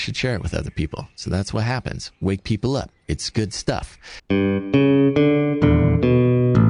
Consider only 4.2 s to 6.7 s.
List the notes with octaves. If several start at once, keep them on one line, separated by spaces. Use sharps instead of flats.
G2
C#3
D3
D#1 E2 D3
B2
A1